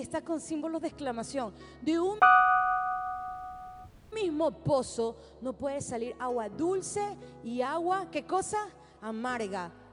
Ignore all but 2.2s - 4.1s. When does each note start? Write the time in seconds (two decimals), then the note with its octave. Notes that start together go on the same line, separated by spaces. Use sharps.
2.22 F#5 D6 D#6 F#6